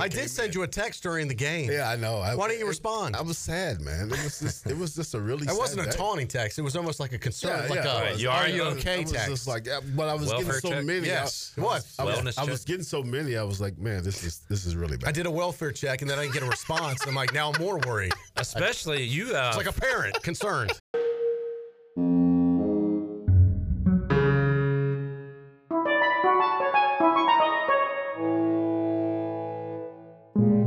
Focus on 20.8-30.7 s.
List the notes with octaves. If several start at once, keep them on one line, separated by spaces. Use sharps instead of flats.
A#4
F2
G#2
F#2
D#1
B1
F#3
C#3
E4
D5
B5
F#4
A5
C#5
G#5
E4
C#6
A#5
D#5
C#5
A2 E3
A#2 C#3 G3 G#3